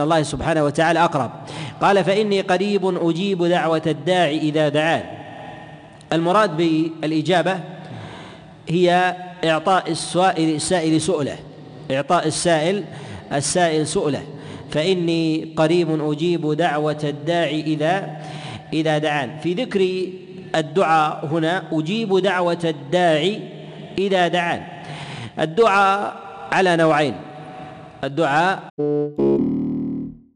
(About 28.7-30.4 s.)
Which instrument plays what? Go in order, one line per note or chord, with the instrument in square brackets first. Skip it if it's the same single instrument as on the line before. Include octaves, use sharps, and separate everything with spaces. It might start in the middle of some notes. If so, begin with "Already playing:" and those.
[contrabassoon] D3
C#2
D#1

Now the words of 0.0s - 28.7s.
الله سبحانه وتعالى أقرب. قال فإني قريب أجيب دعوة الداعي إذا دعان. المراد بالإجابة هي إعطاء السائل السائل سؤله. إعطاء السائل السائل سؤله. فإني قريب أجيب دعوة الداعي إذا إذا دعان. في ذكر الدعاء هنا أجيب دعوة الداعي إذا دعان. الدعاء على نوعين. الدعاء